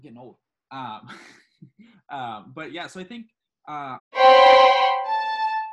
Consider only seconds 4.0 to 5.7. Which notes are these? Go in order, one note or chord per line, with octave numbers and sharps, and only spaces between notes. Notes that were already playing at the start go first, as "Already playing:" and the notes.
C5 C#5 F#5 G5 B5 C6
A5